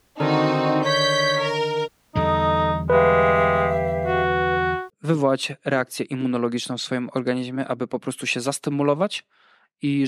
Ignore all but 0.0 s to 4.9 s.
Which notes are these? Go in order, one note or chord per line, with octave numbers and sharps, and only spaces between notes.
D3 D#3 C4 D#4 F#4
C#5 G6 B6
A#4
E2 D3 G3 D#4 A4 D#5 D#6
G#3 G4 B4 E5 F5
F#4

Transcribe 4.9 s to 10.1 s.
wywołać reakcję immunologiczną w swoim organizmie, aby po prostu się zastymulować i